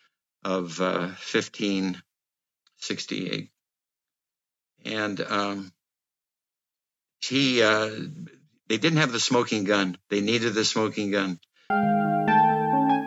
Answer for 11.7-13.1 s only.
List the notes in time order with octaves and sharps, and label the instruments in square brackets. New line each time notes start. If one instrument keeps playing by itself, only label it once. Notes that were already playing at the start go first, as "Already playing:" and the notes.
Already playing: [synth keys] G#3 F5 G5
D#3
D#3
A3 G5 A5
A3
C#4
G#5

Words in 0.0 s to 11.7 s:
of uh, 1568, and um, he uh, they didn't have the smoking gun. They needed the smoking gun,